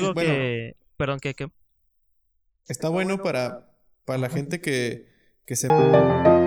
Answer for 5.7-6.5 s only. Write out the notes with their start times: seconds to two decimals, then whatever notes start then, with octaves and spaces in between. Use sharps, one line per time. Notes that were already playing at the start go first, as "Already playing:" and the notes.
Already playing: D#3 G#5
5.78 C3
5.94 F2 D5
6.10 F2
6.25 F3 D#5